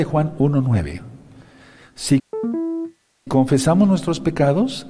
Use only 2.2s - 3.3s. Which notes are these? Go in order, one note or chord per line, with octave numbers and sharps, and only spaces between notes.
A4
A#3
E4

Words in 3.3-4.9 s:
confesamos nuestros pecados,